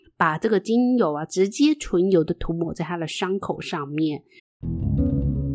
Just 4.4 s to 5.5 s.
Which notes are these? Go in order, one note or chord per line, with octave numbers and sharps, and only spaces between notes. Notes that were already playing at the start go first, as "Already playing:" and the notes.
E1 E2
G1 C#2
D#2 B3 C#4
C#2
C#2
C#3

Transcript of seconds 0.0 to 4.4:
把这个精油啊，直接纯油的涂抹在他的伤口上面，